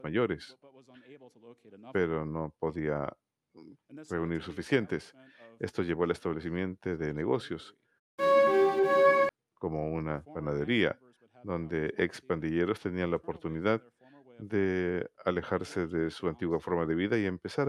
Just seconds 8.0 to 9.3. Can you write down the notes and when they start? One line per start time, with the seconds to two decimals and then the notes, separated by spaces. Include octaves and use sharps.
8.20 C#5
8.50 G4
8.86 C#5